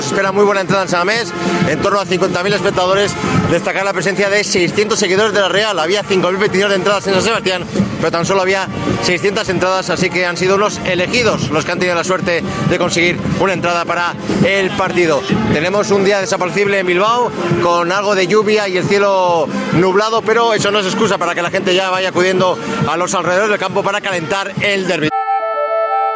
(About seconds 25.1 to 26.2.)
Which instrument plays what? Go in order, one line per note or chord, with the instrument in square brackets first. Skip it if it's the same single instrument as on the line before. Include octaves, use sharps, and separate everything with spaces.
[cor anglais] A4 [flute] G5
[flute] G5
E5
D5
E5
G5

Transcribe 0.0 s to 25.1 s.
Se espera muy buena entrada en San Mamés, en torno a 50.000 espectadores. Destacar la presencia de 600 seguidores de la Real. Había 5.000 22 de entradas en San Sebastián, pero tan solo había 600 entradas, así que han sido los elegidos los que han tenido la suerte de conseguir una entrada para el partido. Tenemos un día desapacible en Bilbao con algo de lluvia y el cielo nublado, pero eso no es excusa para que la gente ya vaya acudiendo a los alrededores del campo para calentar el derby.